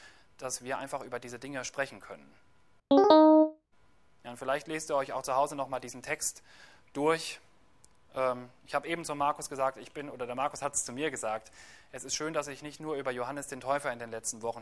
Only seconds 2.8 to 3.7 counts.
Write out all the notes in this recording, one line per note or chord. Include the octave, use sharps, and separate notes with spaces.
C#4
G4
G#4
D#4